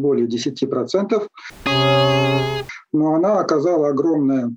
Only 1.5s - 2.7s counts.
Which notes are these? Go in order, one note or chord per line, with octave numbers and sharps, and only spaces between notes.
C3 C#4 G#4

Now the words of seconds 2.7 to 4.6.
но она оказала огромное